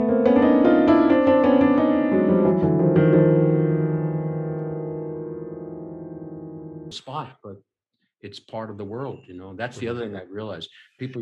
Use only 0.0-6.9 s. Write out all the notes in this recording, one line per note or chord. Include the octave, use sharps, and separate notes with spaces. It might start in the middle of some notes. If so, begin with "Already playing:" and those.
Already playing: A3 B3
A#3 C4
B3 C#4
D4
C#4 D#4
D#4 F4
D4 E4
C4 D4
C4 D4
B3 C#4
C4 D4
C#4 D#4
F#3 G#3
F3 G3
E3 F#3
D3 E3
D#3 F3
D#3 F3
D#3 F3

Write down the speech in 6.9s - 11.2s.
spot, but it's part of the world, you know. That's the other thing I realized. People